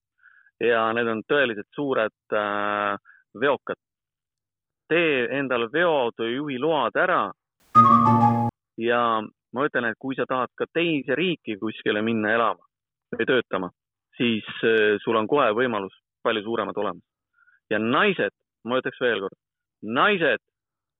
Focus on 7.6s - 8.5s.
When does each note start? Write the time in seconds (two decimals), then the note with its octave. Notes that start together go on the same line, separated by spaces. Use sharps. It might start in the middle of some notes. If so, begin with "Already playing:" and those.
7.75 A#2 D#6
7.84 C#6
7.89 A#2 D6
8.05 A#2 A5
8.21 G#5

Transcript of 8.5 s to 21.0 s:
ja ma ütlen, et kui sa tahad ka teise riiki kuskile minna elama või töötama, siis äh, sul on kohe võimalus palju suuremad olemas. ja naised, ma ütleks veel kord, naised